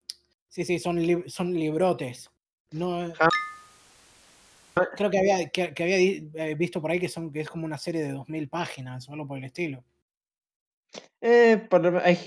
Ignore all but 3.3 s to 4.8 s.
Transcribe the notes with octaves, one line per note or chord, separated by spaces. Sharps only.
D#6 A6 C7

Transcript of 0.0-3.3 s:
Sí, sí, son, son librotes. No,